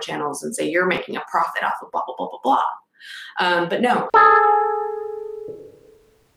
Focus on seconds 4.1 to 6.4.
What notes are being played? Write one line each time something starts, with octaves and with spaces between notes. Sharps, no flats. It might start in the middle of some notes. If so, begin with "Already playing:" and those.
G#4 A4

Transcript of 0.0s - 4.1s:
channels and say you're making a profit off of blah, blah, blah, blah, blah. Um, but no,